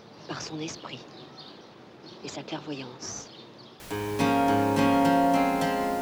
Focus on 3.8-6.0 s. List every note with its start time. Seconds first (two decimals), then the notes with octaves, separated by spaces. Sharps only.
3.90 G#2
4.19 F3 A#3 C#4
4.48 G#2
4.76 F3 A#3 C#4
5.05 F3
5.34 G#3 C4
5.61 F3